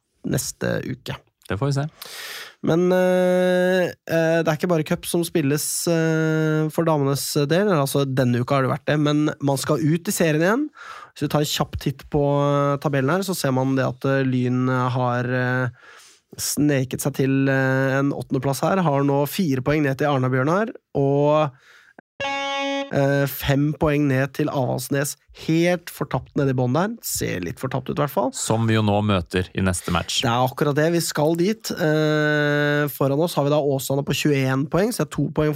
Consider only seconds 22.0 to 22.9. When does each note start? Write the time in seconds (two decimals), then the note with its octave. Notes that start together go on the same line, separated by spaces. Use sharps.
22.21 C#5 G#5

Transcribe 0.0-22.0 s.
neste uke. Det får vi se. Men eh, det er ikke bare cup som spilles eh, for damenes del. altså Denne uka har det vært det, men man skal ut i serien igjen. Hvis vi tar en kjapp titt på eh, tabellen her, så ser man det at eh, Lyn har eh, sneket seg til en åttendeplass her. Har nå fire poeng ned til Arna-Bjørnar og